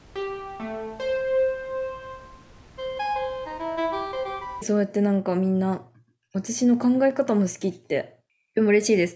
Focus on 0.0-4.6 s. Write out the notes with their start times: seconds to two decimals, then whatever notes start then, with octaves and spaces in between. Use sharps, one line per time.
0.16 G4
0.60 A3
1.00 C5
2.78 C5
2.99 G#5
3.16 C5
3.46 D#4
3.59 E4
3.77 E4
3.92 G4
4.12 C5
4.25 G4
4.41 B5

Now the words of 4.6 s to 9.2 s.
そうやってなんかみんな、私の考え方も好きってでも嬉しいです。